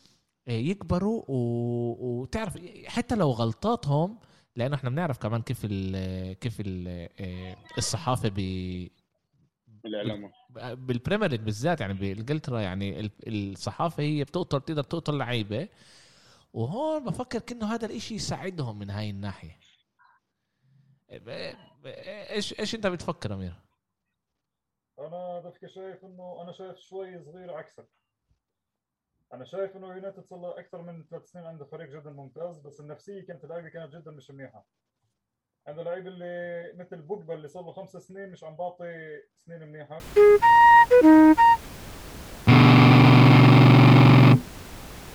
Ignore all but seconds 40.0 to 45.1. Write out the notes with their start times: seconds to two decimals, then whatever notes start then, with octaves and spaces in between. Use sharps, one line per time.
40.16 G#4
40.42 A#5
40.91 B4
41.02 D#4
41.38 A#5
42.48 B2 D3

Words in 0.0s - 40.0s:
يكبروا و... وتعرف حتى لو غلطاتهم لأنه إحنا بنعرف كمان كيف ال... كيف ال... آه، الصحافة ب... بالبريمير ليج بالذات يعني بانجلترا يعني ال- الصحافة هي بتقتل تقدر تقتل لعيبة وهون بفكر كأنه هذا الإشي يساعدهم من هاي ب- إيش إيش أنت بتفكر أمير؟ أنا דווקא شايف انه أنا شايف شوي صغير عكسك. أنا شايف إنه يونايتد صار له أكثر من ثلاث سنين عنده فريق جدا ممتاز بس النفسية كانت اللعيبة كانت جدا مش منيحة. عنده لعيب اللي مثل بوجبا اللي صار له خمس سنين مش عم بعطي سنين منيحة